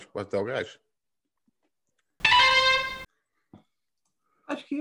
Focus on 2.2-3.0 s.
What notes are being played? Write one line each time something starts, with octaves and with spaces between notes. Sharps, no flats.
A5
B5
C5